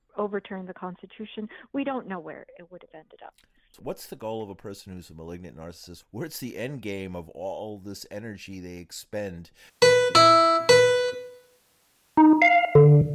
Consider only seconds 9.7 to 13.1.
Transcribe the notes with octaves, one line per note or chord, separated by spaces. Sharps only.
B4
E4
B4
D#4
F5
D3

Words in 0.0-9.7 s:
overturned the Constitution. We don't know where it would have ended up. What's the goal of a person who's a malignant narcissist? Where's the end game of all this energy they expend?